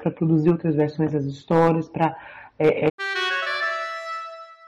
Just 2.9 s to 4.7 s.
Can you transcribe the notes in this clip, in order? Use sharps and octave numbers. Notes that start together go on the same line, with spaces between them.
G4
F#4
C#5
E5
D5
E5